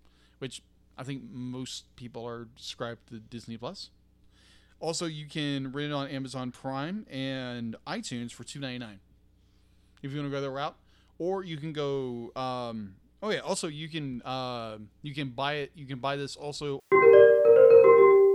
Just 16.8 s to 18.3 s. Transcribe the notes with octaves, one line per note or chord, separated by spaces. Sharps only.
G4
A#4
D5
A#4
C5
A#4
G4
G4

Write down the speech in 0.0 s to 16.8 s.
which I think most people are subscribed to Disney Plus. Also, you can rent it on Amazon Prime and iTunes for two ninety nine. If you want to go that route, or you can go. Um, oh yeah, also you can uh, you can buy it. You can buy this also